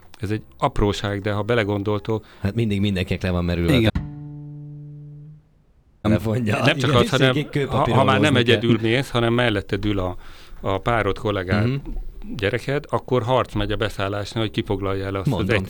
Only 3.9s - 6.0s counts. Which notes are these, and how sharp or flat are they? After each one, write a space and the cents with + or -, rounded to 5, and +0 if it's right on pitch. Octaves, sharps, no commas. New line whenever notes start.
D3 +0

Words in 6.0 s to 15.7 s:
a telefonja. nem csak Igen, az, hanem ha, ha már nem kell. egyedül mész, hanem melletted ül a, a párod kollégád, Mhm. uh-huh. Gyereked, akkor harc megy a beszállásnál, hogy kifoglalja el azt Mondom, az egy...